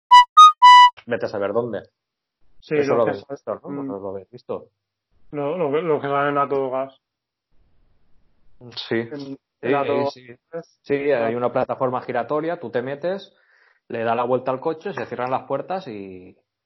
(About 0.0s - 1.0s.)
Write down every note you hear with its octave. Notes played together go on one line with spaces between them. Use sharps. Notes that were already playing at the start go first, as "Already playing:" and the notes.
B5
D#6
B5